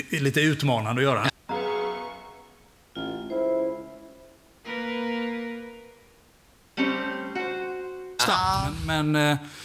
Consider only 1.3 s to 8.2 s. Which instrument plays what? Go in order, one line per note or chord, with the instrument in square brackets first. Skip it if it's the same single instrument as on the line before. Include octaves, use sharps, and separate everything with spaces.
[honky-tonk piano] F#2 F5 [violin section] B3 C#6 [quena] G#4 [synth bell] A#5
[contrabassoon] A1 [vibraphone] F4
[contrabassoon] C#2 [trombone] E4 [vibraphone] C5
[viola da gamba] A#3 A#4 B4
[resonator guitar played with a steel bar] G3 A3 C4 C#4 G4
F#4 C5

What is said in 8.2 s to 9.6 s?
stout. Men, men eh,